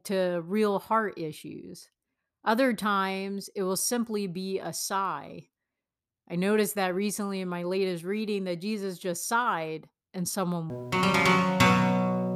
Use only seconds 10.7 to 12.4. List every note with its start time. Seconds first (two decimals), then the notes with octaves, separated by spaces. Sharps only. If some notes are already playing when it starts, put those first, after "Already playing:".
Already playing: B2
10.92 F#3
11.03 G3
11.14 F3
11.25 F#3
11.60 B2 F#3